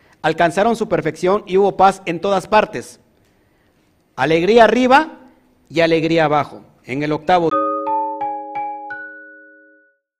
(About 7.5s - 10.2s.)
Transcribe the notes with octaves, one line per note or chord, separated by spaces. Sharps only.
D#4 G#4 C#5 D#6
A5
G#5
G#5
F#6